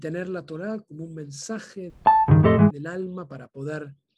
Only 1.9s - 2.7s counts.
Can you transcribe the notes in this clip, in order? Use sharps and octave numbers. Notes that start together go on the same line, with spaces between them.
A5
C#2 G2 D#3
F2 A2 G4 A4 D#5 C6
G#2 E3 G#3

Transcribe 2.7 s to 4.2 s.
del alma para poder